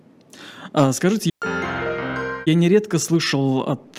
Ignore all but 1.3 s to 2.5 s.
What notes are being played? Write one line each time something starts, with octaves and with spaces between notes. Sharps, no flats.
F2 G3 A4 F6
C2 F2 F4 C7
A#4 D#5
C2 C4
A#4 C6 G6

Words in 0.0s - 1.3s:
А, скажите,